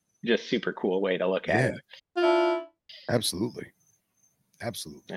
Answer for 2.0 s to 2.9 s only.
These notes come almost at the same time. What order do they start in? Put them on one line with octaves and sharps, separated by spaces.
F4 E4 D4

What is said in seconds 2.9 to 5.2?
absolutely, absolutely.